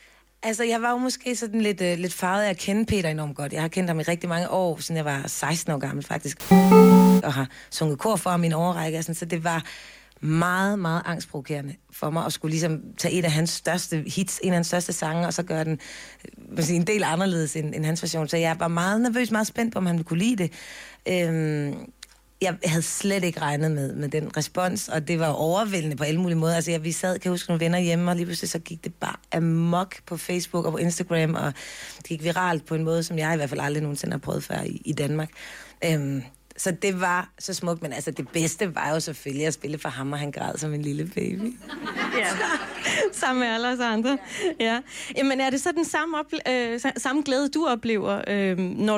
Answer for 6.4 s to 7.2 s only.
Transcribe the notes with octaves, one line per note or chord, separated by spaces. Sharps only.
F#3 G4 G5
B3 A4 A5
F#3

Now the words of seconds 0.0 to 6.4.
Altså, jeg var jo måske sådan lidt, øh, lidt farvet af at kende Peter enormt godt. Jeg har kendt ham i rigtig mange år, siden jeg var 16 år gammel faktisk,